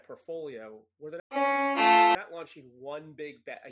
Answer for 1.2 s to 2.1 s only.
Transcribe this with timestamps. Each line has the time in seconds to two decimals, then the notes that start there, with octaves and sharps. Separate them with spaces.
1.32 C#4
1.76 A3 F4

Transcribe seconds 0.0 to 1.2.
a portfolio where they're